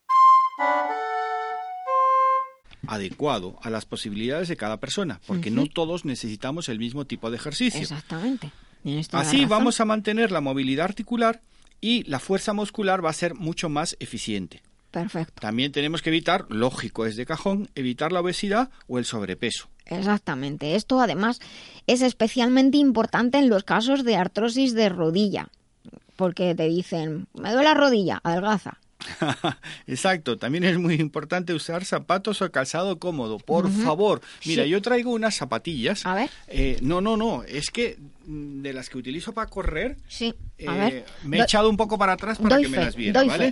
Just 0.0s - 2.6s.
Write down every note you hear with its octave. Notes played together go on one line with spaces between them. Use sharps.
C6
C#4 D4 F#5 B5
A4
C5